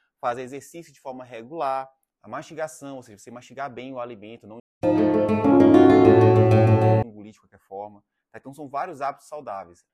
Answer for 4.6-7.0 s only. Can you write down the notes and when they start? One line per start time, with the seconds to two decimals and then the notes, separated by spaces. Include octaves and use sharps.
4.83 F3 D#4
4.98 A3
5.14 A3
5.29 A3
5.44 A#3 C#4
5.52 F4
5.60 A#3 D#4
5.74 F4 F#4
5.90 F4 A4
6.05 A2 F#4
6.21 A2
6.36 A2
6.51 A2
6.67 A2
6.81 F#3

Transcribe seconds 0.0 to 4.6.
fazer exercício de forma regular, a mastigação, ou seja, você mastigar bem o alimento, não